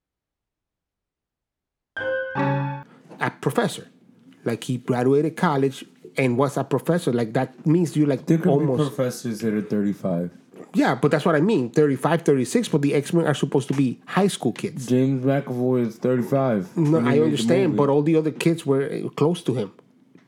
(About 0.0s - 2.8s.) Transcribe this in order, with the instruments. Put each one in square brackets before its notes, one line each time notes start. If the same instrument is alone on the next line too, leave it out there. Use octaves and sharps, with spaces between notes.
[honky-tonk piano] C5 F#6 G6
[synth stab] C#3 G3 C#4 [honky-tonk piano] G#5 A5 C#6